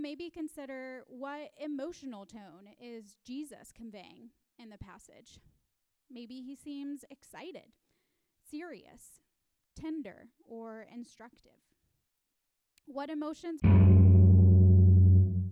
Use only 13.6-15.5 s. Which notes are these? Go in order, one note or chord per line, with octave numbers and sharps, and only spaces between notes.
F#2 F3 F#3 G#3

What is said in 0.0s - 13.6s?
maybe consider what emotional tone is Jesus conveying in the passage. Maybe he seems excited, serious, tender, or instructive. What emotions